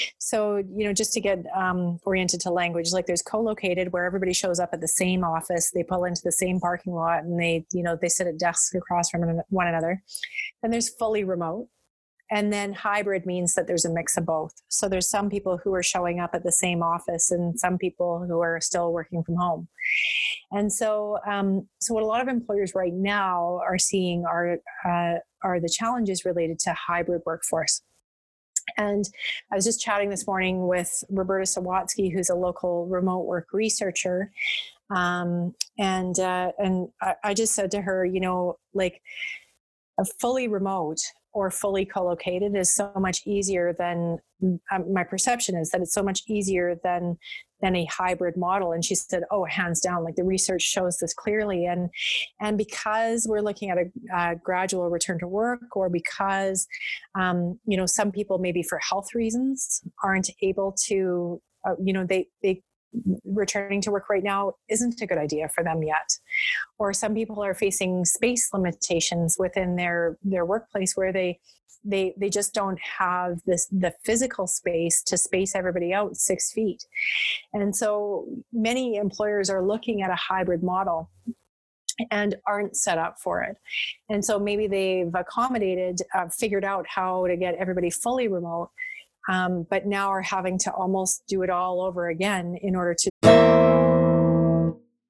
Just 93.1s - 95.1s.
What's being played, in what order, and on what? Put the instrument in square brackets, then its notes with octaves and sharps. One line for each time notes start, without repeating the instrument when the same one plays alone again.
[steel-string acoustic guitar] E2 E3 A#3 C5 E5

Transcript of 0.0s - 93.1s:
So, you know, just to get um, oriented to language, like there's co-located where everybody shows up at the same office, they pull into the same parking lot, and they, you know, they sit at desks across from one another. Then there's fully remote, and then hybrid means that there's a mix of both. So there's some people who are showing up at the same office and some people who are still working from home. And so, um, so what a lot of employers right now are seeing are uh, are the challenges related to hybrid workforce. And I was just chatting this morning with Roberta Sawatsky, who's a local remote work researcher, um, and uh, and I, I just said to her, you know, like a fully remote or fully co-located is so much easier than um, my perception is that it's so much easier than than a hybrid model. And she said oh hands down like the research shows this clearly. And and because we're looking at a, gradual return to work or because um, you know some people maybe for health reasons aren't able to uh, you know they they returning to work right now isn't a good idea for them yet or some people are facing space limitations within their their workplace where they they they just don't have this the physical space to space everybody out six feet and so many employers are looking at a hybrid model and aren't set up for it. And so maybe they've accommodated, uh, figured out how to get everybody fully remote, um, but now are having to almost do it all over again in order to